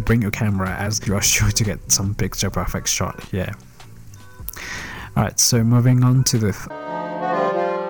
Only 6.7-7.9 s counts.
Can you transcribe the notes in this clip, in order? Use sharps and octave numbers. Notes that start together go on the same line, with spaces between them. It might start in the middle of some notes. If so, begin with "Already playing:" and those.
Already playing: D2 D#4
F3
F#4
G3 F4
F4